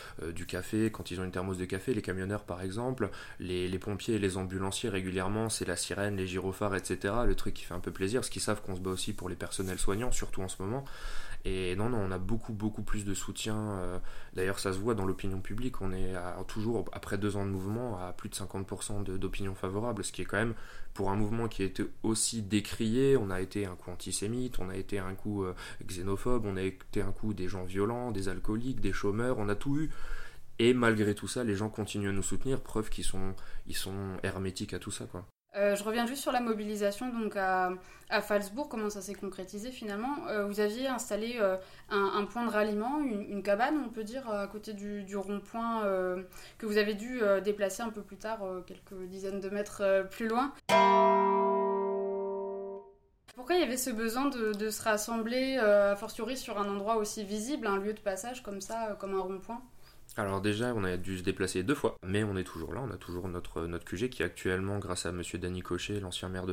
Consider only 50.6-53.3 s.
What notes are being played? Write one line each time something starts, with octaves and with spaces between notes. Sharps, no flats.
G3 A#3 E5